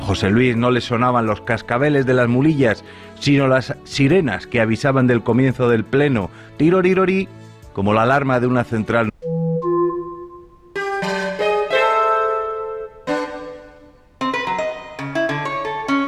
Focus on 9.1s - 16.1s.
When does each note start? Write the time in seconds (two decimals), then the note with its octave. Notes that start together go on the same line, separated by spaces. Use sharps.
9.24 E3
9.63 F4
10.76 G4
11.02 F#3
11.39 G#4 A#4 D#5
11.70 A4 C5 E5
13.07 B3 D4
14.21 C4
14.33 B4
14.47 F#3
14.58 D#5
14.99 C#3
15.15 E4
15.29 D3
15.45 C#5
15.65 A4
15.88 C#4